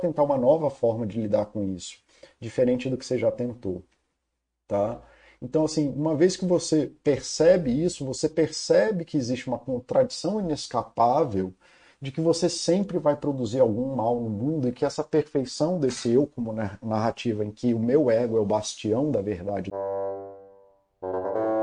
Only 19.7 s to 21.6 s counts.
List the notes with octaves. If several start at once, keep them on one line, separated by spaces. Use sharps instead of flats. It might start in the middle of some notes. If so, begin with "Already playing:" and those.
G2
F#2
F#2
G2
A2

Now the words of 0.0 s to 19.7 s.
tentar uma nova forma de lidar com isso, diferente do que você já tentou, tá? Então, assim, uma vez que você percebe isso, você percebe que existe uma contradição inescapável de que você sempre vai produzir algum mal no mundo e que essa perfeição desse eu como narrativa em que o meu ego é o bastião da verdade